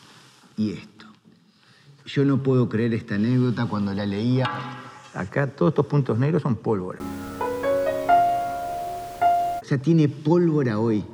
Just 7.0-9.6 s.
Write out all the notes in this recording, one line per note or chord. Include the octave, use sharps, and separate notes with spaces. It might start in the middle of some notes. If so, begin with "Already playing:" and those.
Already playing: F#2 F3 G#3
B4
C#5
D#5
F5
F5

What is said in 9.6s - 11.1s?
O sea, tiene pólvora hoy.